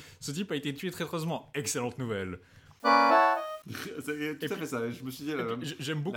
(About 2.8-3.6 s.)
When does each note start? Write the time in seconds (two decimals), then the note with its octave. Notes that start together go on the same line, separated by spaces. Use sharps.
2.85 A#3 C#4 B4 D5 D6 F#6
3.10 E4 C#5 E5 F#5 A5
3.36 D#5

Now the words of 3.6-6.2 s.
C'est tout à fait ça, je me suis dit la, Et puis, même, J'aime beaucoup.